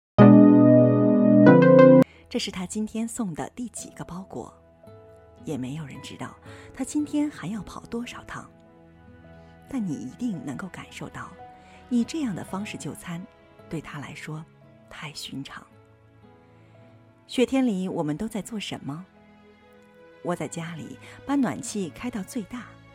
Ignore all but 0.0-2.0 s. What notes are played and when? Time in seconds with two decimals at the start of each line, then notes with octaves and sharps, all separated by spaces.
0.18 B2 G#3 B3 D4 D#5
1.46 D3 F3 C4 B4
1.62 C5
1.79 C5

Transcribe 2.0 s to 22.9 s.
这是他今天送的第几个包裹，也没有人知道他今天还要跑多少趟。但你一定能够感受到，以这样的方式就餐，对他来说太寻常。雪天里，我们都在做什么？窝在家里，把暖气开到最大，